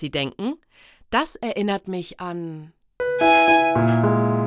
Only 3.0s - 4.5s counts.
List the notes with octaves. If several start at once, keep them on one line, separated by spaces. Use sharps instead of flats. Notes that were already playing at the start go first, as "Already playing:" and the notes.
Already playing: B4
E4 G#5
E4
A#2
G#3